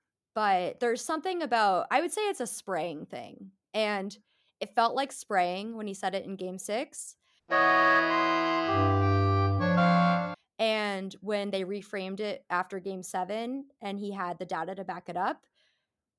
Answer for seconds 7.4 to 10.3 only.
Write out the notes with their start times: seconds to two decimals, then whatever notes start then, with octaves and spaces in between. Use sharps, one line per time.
7.51 E3 B3 F#4 C#5 D#5
8.10 C6
8.68 G2 G4
9.01 G5
9.61 F3 D4 C#5
9.77 C4 F5 C#6